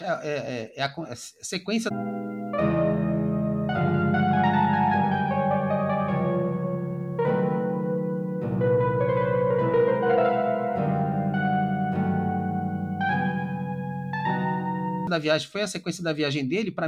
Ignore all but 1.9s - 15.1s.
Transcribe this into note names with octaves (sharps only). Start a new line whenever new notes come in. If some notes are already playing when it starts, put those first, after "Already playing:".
Already playing: B2 G#3 B3 D#4 G4 F5
D5
E2 C#3 E3 G#3 D#5
F#5
G2 D3 F3 G#3 F5
F5
F#5
G#5
A#5
A5
G#5
F#2 D3 G3 B3 G#5
G5
C#5
D5
D#5
D5
C#2 C#3 F3 C#5
A#4
D#3 F#3 A3 C4 B4
C2 A#2 F#3
B4
B4
C#5
C5
B4
C5
A#4
B2 G#3 C4 E4 B4
A#4
C5
F#5
F5
E5
F5
F#2 D3 G3 C4 D#4
F#5
G2 D#3 F#3 A3 C#4
G5
C#3 F#3 B3 G#5
A5
D#3 F#3 B3 D#4 F#4 A#5